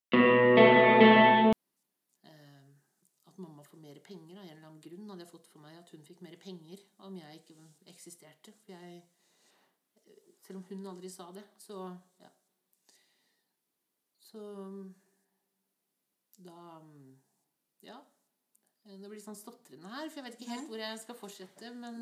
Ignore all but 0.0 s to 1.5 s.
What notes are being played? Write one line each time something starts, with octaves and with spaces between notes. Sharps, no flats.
B2
A3
A3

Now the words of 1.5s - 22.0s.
Eh, at mamma får mer penger av en eller annen grunn hadde jeg fått for meg at hun fikk mer penger om jeg ikke eksisterte. For jeg Selv om hun aldri sa det, så ja. Så da Ja. Det blir sånn stotrende her, for jeg vet ikke helt hvor jeg skal fortsette, men